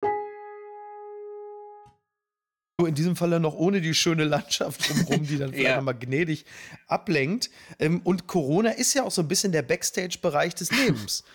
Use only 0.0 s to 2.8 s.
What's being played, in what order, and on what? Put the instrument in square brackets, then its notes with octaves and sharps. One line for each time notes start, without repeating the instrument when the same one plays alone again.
[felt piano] G#4 G#5 B6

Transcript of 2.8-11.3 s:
Nur in diesem Falle noch ohne die schöne Landschaft drumherum, die dann vielleicht ja. nochmal gnädig ablenkt. Ähm, und Corona ist ja auch so ein bisschen der Backstage-Bereich des Lebens.